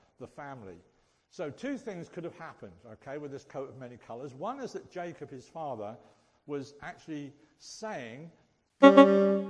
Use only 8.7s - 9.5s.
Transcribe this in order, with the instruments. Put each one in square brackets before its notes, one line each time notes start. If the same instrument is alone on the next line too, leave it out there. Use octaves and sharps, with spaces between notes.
[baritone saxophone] G3 [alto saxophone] C#4
[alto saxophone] C#4